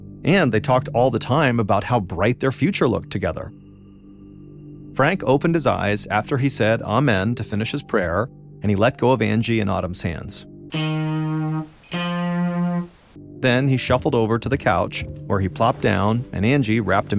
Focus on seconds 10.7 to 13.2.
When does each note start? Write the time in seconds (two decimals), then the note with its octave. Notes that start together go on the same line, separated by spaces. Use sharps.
10.75 D#3
11.94 F3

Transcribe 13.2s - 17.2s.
Then he shuffled over to the couch, where he plopped down, and Angie wrapped him